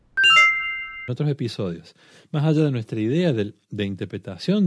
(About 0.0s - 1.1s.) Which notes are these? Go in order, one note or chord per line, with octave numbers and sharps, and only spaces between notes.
G6
F7
E6
C7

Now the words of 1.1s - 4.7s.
otros episodios. Más allá de nuestra idea de, interpretación